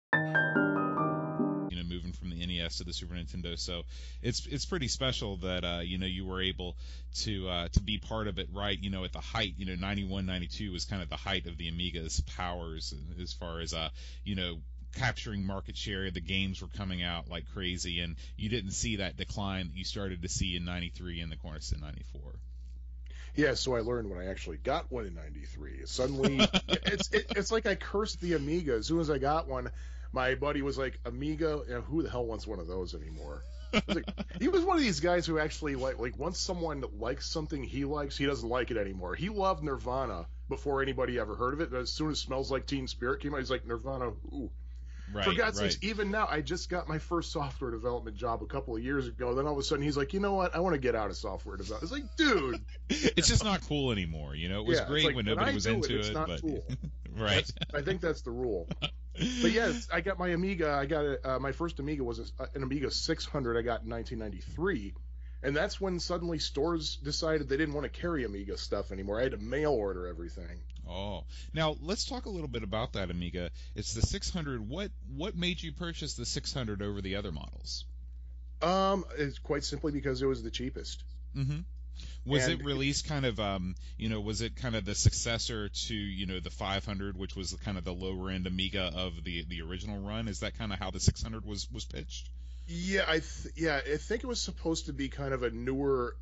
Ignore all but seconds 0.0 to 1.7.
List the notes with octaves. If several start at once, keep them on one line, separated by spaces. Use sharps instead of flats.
D#3 A6
G6
G3 D4 F6
D#6
D#3 D6
G3 D4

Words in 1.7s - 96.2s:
You know, moving from the NES to the Super Nintendo. So it's it's pretty special that uh, you know you were able to uh, to be part of it right. You know, at the height. You know, 91, 92 was kind of the height of the Amiga's powers as far as uh, you know capturing market share. The games were coming out like crazy, and you didn't see that decline that you started to see in '93 and the Cornice in '94. Yeah, so I learned when I actually got one in '93. Suddenly, it's it, it's like I cursed the Amiga. As soon as I got one, my buddy was like, "Amiga, you know, who the hell wants one of those anymore?" Was like, he was one of these guys who actually like like once someone likes something he likes, he doesn't like it anymore. He loved Nirvana before anybody ever heard of it. As soon as "Smells Like Teen Spirit" came out, he's like, "Nirvana, ooh." Right. For God's right. sakes, even now, I just got my first software development job a couple of years ago. Then all of a sudden, he's like, you know what? I want to get out of software development. It's like, dude, it's just not cool anymore. You know, it was Yeah, great like, when nobody was it, into it's it, not but cool. right. I think that's the rule. But yes, I got my Amiga. I got a, uh, my first Amiga was a, an Amiga 600. I got in 1993, and that's when suddenly stores decided they didn't want to carry Amiga stuff anymore. I had to mail order everything. Oh, now let's talk a little bit about that Amiga. It's the 600. What what made you purchase the 600 over the other models? Um, it's quite simply because it was the cheapest. Mm-hmm. Was And- it released kind of, um, you know, was it kind of the successor to, you know, the 500, which was kind of the lower end Amiga of the the original run? Is that kind of how the 600 was was pitched? Yeah, I th- yeah, I think it was supposed to be kind of a newer